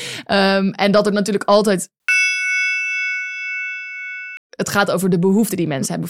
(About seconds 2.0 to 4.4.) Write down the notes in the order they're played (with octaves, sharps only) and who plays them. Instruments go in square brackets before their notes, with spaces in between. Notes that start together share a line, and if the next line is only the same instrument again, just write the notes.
[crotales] F#6 C#7 E7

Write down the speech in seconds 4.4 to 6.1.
Het gaat over de behoeften die mensen hebben.